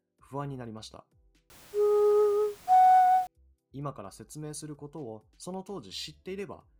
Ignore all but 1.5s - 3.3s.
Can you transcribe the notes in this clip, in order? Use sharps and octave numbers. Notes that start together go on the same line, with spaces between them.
G#4
F#5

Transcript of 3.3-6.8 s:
今から説明することをその当時知っていれば